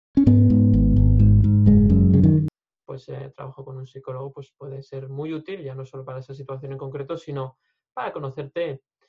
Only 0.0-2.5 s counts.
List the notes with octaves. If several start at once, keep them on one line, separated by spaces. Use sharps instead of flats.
C#4
G#2 B3
G#2
G#1
G#1
G#2
G#2
F#1 G#3
F#2
C#3
D#3